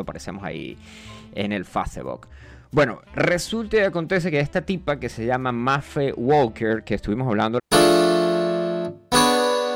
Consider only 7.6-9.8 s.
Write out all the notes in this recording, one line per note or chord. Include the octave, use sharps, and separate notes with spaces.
F3 A3 D4 G#4
B3 D4 G#4 C#5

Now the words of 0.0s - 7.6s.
aparecemos ahí en el Facebook. Bueno, resulta y acontece que esta tipa que se llama Maffe Walker, que estuvimos hablando